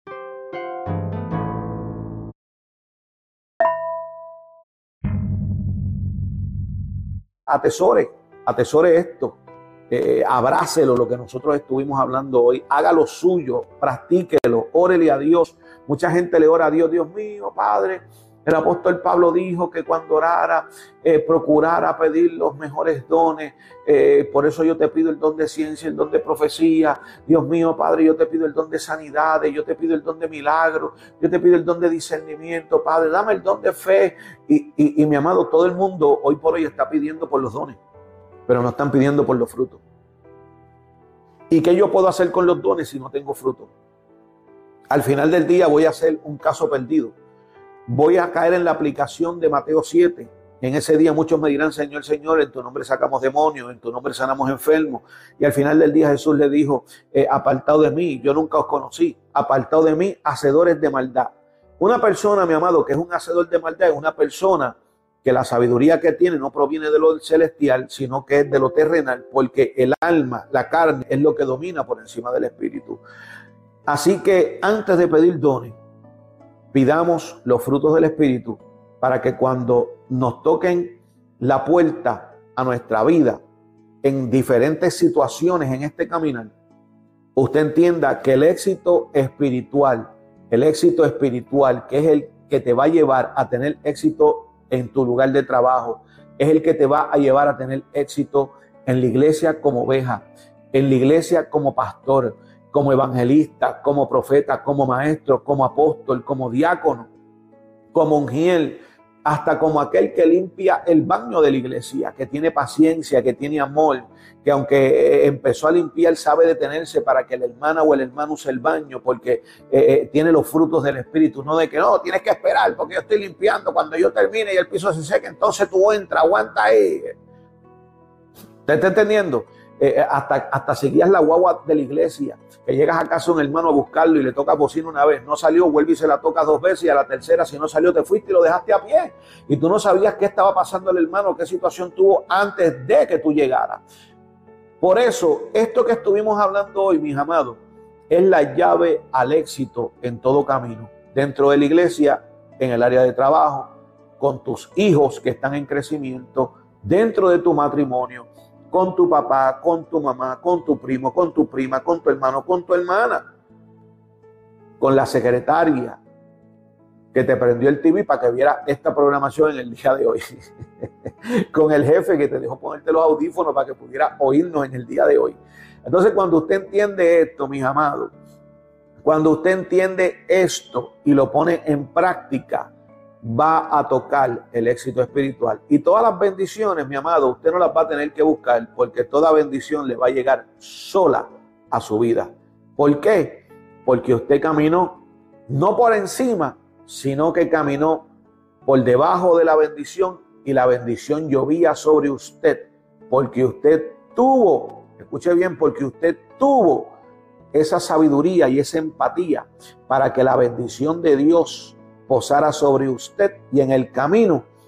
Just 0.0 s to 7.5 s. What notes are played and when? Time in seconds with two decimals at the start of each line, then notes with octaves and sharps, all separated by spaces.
0.07 G4 C5
0.53 F4 C5 F5 F#5
0.86 G2 E3 G#3 A3
1.12 A3 B3
1.31 D#1 A1 A2 C#4 B5
3.60 E5 B5
5.04 F#1 D2 G2 G#3